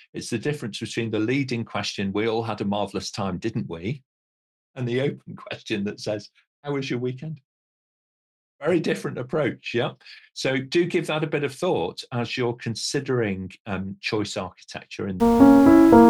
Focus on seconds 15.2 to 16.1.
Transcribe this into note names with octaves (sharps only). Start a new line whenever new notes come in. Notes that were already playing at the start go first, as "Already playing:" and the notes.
Already playing: A#3
C#4
E4
A#3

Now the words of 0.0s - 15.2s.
it's the difference between the leading question, "We all had a marvelous time, didn't we?" and the open question that says, "How was your weekend?" Very different approach yeah. So do give that a bit of thought as you're considering um, choice architecture and